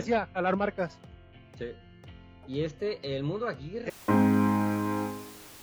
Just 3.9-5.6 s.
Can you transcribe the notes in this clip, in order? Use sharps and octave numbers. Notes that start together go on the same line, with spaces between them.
G#2 C4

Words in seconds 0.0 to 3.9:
hacía, jalar marcas. Sí. Y este, el Mundo Aguirre.